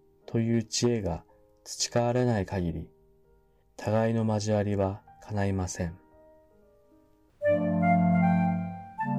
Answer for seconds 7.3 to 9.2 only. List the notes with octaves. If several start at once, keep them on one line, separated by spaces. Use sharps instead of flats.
G2 F3 A3 D5
F5
F5
G5
C#3 G3 A#3 A5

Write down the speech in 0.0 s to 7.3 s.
という知恵が培われない限り、互いの交わりは叶いません。